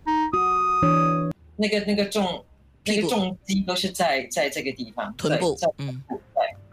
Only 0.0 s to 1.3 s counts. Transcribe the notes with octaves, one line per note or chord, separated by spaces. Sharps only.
D#4
F#4 D#6
E3 D4 C#5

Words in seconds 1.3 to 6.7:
那个那个重那个重击都是在在这个地方，臀部嗯臀部对。